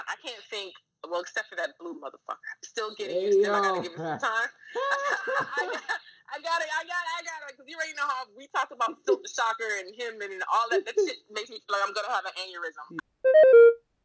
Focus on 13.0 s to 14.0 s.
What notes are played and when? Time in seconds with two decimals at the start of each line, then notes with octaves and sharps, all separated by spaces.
13.24 C5
13.34 D#5
13.43 C5
13.53 A#4